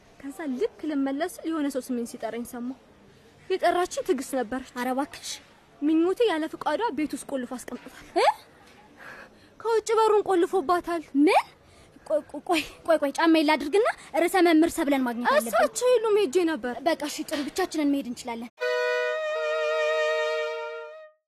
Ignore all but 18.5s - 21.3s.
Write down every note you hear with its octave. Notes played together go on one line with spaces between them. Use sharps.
B4 D#5
A#4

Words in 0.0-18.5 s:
ከዛ ልክ ልመለስ የሆነ ሰው ስሜን ሲጠራኝ ሰማሁ። የጠራችን ትግስት ነበረች። ኧረ እባክሽ። ምኞቴ ያለ ፍቃዷ ቤት ውስጥ ቆልፎ አስቀምጦታል እ? ከውጭ በሩን ቆልፎባታል። ምን ቆይ ቆይ ጫማ ላድርግና ርዕሰ መምህር ሰብለን ማግኘት አለብን። እሳቸው የሉም ሄጄ ነበር። በቃ እሺ ጥሩ ብቻችንን መሄድ እንችላለን።